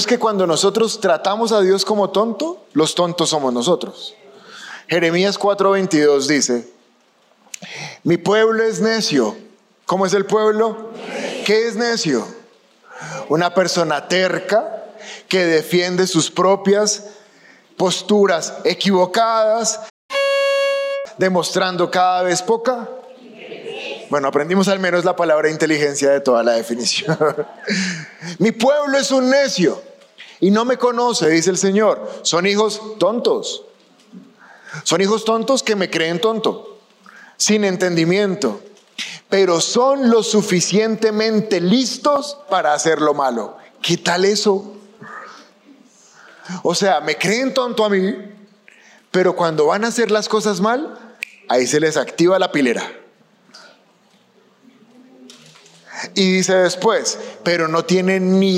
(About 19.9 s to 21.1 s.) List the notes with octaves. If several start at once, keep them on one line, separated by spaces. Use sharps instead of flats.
C#5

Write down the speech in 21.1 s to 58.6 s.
demostrando cada vez poca. Bueno, aprendimos al menos la palabra inteligencia de toda la definición. Mi pueblo es un necio y no me conoce, dice el Señor. Son hijos tontos. Son hijos tontos que me creen tonto, sin entendimiento, pero son lo suficientemente listos para hacer lo malo. ¿Qué tal eso? O sea, me creen tonto a mí, pero cuando van a hacer las cosas mal, ahí se les activa la pilera. Y dice después, pero no tienen ni